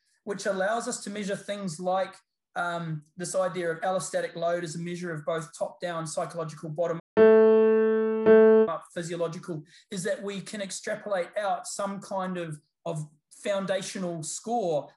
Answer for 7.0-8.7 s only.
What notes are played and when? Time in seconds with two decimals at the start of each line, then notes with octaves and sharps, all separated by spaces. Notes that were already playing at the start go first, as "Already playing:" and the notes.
7.17 A3
8.26 A3